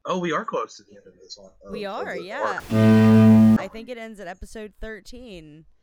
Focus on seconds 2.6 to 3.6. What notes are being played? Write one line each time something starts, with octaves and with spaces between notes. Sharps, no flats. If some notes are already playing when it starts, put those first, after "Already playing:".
A2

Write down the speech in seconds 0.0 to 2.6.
Oh, we are close to the end of this one. We of- of are, yeah.